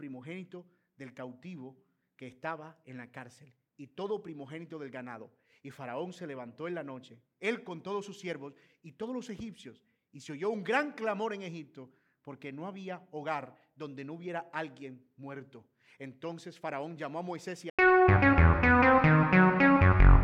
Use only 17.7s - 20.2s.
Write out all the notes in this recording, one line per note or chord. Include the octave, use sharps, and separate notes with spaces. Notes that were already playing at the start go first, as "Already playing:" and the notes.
F#4
G2
C#4
E2
B3
C4
D#3
F#3
C#4
F#2
F#1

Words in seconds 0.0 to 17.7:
primogénito del cautivo que estaba en la cárcel, y todo primogénito del ganado. Y Faraón se levantó en la noche, él con todos sus siervos y todos los egipcios, y se oyó un gran clamor en Egipto, porque no había hogar donde no hubiera alguien muerto. Entonces Faraón llamó a Moisés y